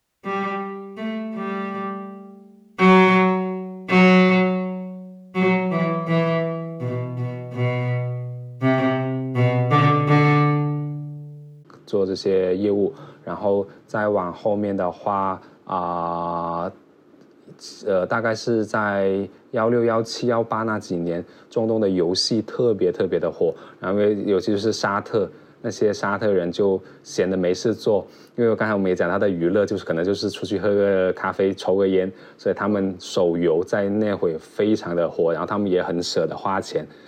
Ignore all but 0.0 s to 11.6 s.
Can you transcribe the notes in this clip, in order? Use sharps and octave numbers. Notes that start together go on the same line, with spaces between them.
G3
A3
G3
F#3
F#3
F#3
E3
E3
B2
B2
B2
C3
B2
D3
D3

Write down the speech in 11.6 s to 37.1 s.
做这些业务，然后再往后面的话啊。呃，大概是在幺六幺七幺八那几年，中东的游戏特别特别的火，然后尤其是沙特那些沙特人就闲的没事做，因为刚才我们也讲他的娱乐就是可能就是出去喝个咖啡、抽个烟，所以他们手游在那会非常的火，然后他们也很舍得花钱，